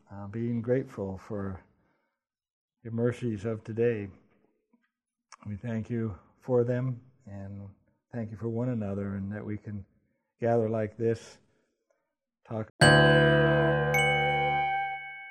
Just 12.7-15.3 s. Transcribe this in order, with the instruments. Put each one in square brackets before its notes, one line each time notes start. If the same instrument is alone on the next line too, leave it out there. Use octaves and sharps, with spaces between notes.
[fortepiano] D2 [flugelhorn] E4 [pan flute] B4 [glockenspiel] G6 G#6 F#7
[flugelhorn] G5 [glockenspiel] C#7 F#7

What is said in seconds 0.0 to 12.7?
uh, being grateful for your mercies of today. We thank you for them and thank you for one another and that we can gather like this, talk